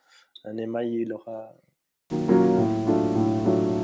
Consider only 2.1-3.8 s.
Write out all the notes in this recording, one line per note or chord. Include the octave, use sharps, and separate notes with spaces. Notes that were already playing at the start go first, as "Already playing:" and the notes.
Already playing: D#3 F#3 A#3 C#4 F4
F#3 A#3 C#4 F4
A2
F#3 A3 D4 F4
A2
F#3 A3 D4 F4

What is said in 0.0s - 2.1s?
un émail, il aura,